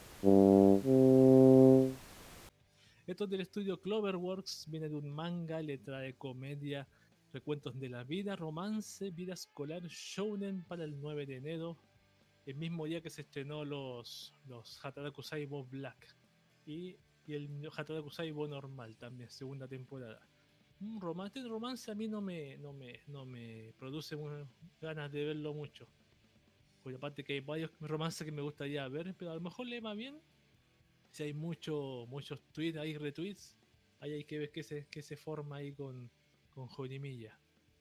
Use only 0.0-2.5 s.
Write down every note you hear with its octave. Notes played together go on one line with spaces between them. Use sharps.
G2
C3